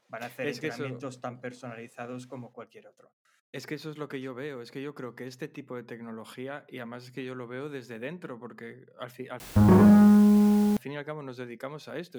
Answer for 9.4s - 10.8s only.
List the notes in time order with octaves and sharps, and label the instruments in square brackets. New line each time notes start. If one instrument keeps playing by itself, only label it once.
[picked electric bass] G#2
F#3
G#3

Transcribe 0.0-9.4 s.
Van a hacer Es que eso- entrenamientos tan personalizados como cualquier otro. Es que eso es lo que yo veo, es que yo creo que este tipo de tecnología, y además es que yo lo veo desde dentro, porque al, fi- al